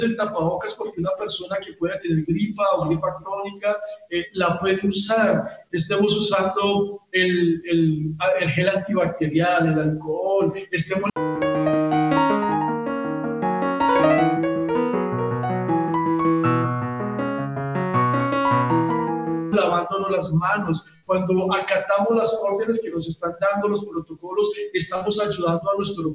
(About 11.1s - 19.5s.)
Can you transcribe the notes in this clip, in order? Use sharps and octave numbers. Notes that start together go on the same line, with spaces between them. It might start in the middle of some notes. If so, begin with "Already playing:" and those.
D#3 B4
D#3
C#5
D#3
D#5
D#3
D#3 F#5
C#4
A#5
G#3
A#5
D#3 G#5
A#5
A#3
C#4
D#3
A#3
F#3 G#5
C#4
C#4 A#5
B4
C#5
D#3 D#5
E5
E3 F#5
E3
C#5
E3
A#4
B3
F#3 G#4
B2
A#4
B2
F#5
F#3
E3 G#5
E3
B5
E3
C#6
E3
B2 E6
B2
B2
G#3
C#4
C#3
C#3
F#3
B2 C#6
C#4
C#6
C#4
B5
B2
E3 A#5
A#3 B5
A#5
E3 G#5
E3